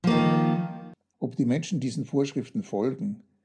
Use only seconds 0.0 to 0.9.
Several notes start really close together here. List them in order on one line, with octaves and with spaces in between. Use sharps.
F3 A#3 D#3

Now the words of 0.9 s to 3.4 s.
Ob die Menschen diesen Vorschriften folgen,